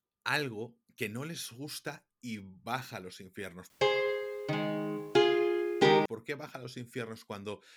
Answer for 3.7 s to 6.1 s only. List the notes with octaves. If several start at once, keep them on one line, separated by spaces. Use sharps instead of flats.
G#4 C5
D#3 G#3
F4 G#4
D#3 G#3 G4 A#4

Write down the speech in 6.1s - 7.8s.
¿Por qué baja a los infiernos cuando